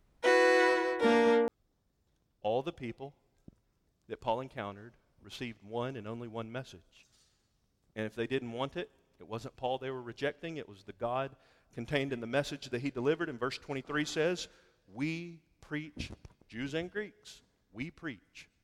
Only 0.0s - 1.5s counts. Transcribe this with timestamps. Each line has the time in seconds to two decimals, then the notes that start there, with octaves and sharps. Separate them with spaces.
0.22 E4 F#4 B4
0.99 A#3 D4 A#4